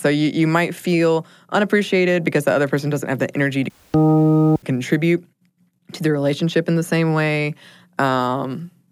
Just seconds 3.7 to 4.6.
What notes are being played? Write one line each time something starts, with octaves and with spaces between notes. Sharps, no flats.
D#3